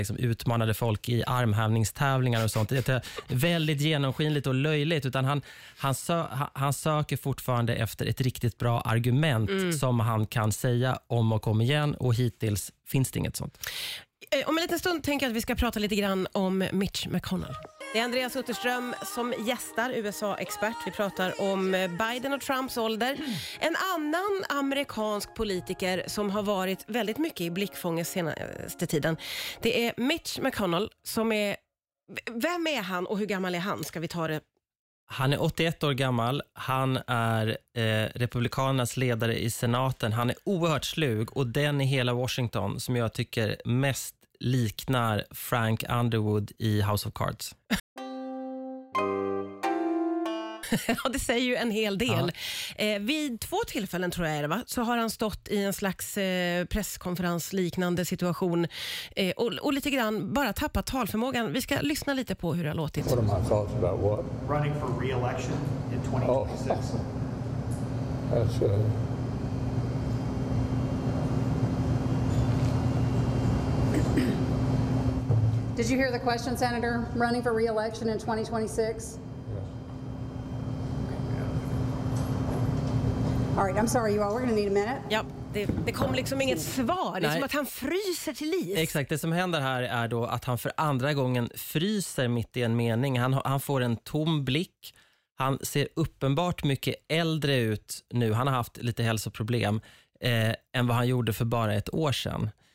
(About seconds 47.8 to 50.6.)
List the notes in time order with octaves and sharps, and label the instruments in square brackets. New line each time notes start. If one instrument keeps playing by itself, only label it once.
[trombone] C4 [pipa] G4
[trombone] G2 [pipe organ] G4 [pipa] D#5 C6
[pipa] C4 G4 A4 [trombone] E4 [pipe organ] F4
[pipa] A3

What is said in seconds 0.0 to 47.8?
liksom utmanade folk i armhävningstävlingar och sånt. Det är väldigt genomskinligt och löjligt. Utan han, han, sö, han söker fortfarande efter ett riktigt bra argument mm. som han kan säga om och om igen och hittills finns det inget sånt. Eh, om en liten stund tänker jag att vi ska prata lite grann om Mitch McConnell. Det är Andreas Utterström som gästar, USA-expert. Vi pratar om eh, Biden och Trumps ålder. En annan amerikansk politiker som har varit väldigt mycket i blickfånget senaste tiden, det är Mitch McConnell som är... Vem är han och hur gammal är han? Ska vi ta det han är 81 år gammal. Han är eh, Republikanernas ledare i senaten. Han är oerhört slug och den i hela Washington som jag tycker mest liknar Frank Underwood i House of Cards.